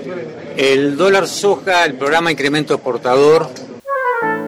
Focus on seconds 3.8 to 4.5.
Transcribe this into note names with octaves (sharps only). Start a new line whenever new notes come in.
C#5
C5
B4
A#4
A2 E3 A3 D4 A4